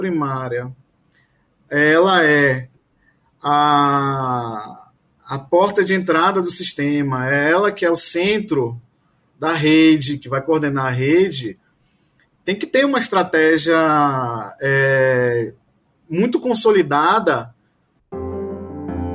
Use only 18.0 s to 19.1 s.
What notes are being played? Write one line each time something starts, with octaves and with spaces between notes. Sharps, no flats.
F2 G4 C5
G3
G3
D3
F2